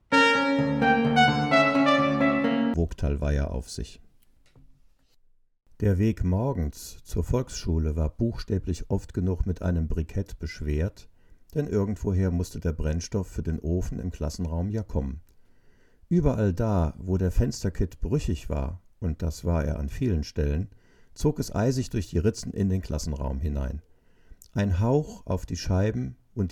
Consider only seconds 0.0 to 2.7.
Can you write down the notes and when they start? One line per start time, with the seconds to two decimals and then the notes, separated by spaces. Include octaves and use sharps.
0.12 C#4 A#4
0.35 C#4
0.59 D2
0.82 A#3 G5
1.05 D2
1.16 F#5
1.28 D3
1.51 C#4 E5
1.75 C#4
1.86 D5
1.98 D2
2.20 C#4 E5
2.44 A#3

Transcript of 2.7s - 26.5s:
Vogtalweiher auf sich. Der Weg morgens zur Volksschule war buchstäblich oft genug mit einem Brikett beschwert, denn irgendwoher musste der Brennstoff für den Ofen im Klassenraum ja kommen. Überall da, wo der Fensterkit brüchig war, und das war er an vielen Stellen, zog es eisig durch die Ritzen in den Klassenraum hinein. Ein Hauch auf die Scheiben und